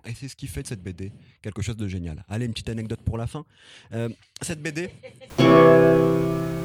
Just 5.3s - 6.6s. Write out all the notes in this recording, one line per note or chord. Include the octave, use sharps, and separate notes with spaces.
C3 E3 C#5 D6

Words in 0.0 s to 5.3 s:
Et c'est ce qui fait de cette BD quelque chose de génial. Allez, une petite anecdote pour la fin. Euh, cette BD,